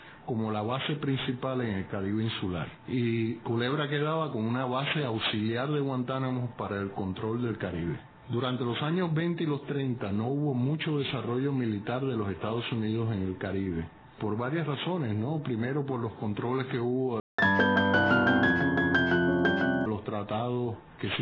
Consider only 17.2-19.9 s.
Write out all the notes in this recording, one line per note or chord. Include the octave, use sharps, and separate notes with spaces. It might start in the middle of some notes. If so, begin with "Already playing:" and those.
A6
G2 G#6
B3 G6
G2 G6
C2 F#6
B2 F6
C4 G6
F2 G#6
C#3 G#6
F2 G#6
C3 G6
F3 F#6
C#4
G3 G6
C3 F#6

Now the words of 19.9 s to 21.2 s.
los tratados que se